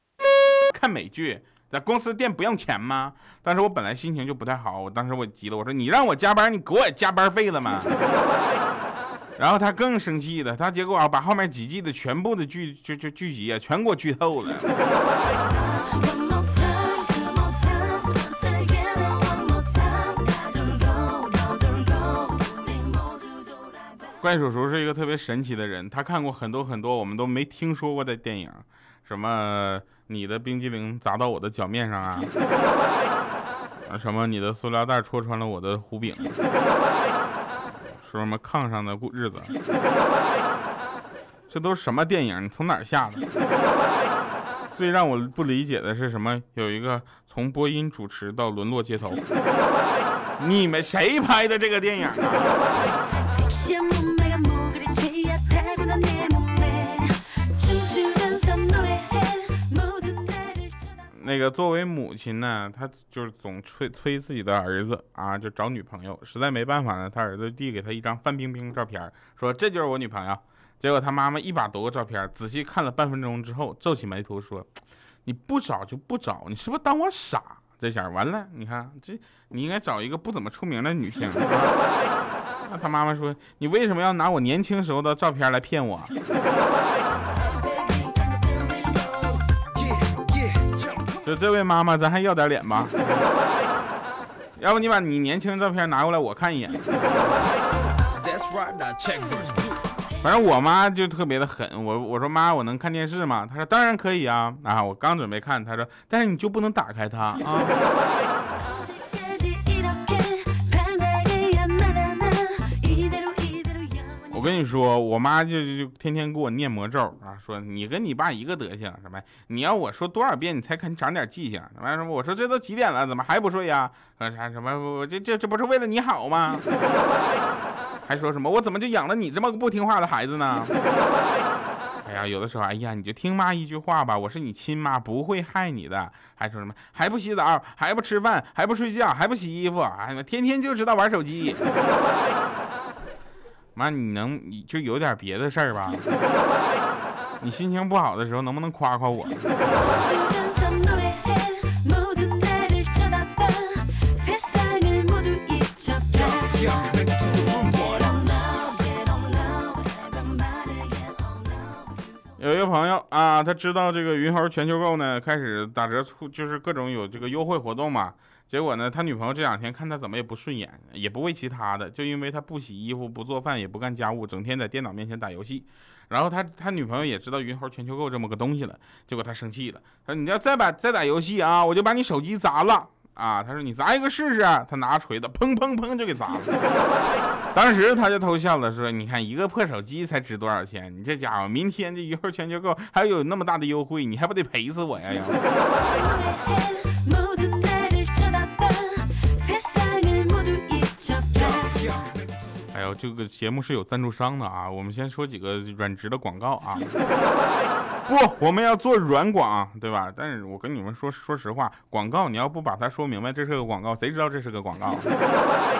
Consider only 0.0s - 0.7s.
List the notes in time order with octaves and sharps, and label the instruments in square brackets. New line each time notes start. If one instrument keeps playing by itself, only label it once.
[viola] C#5